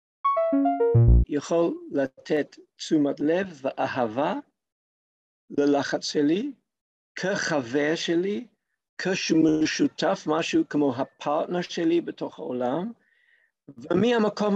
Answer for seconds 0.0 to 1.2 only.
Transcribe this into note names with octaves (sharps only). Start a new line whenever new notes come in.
C#6
E5
C#4
F5
A#4
A#2
A#1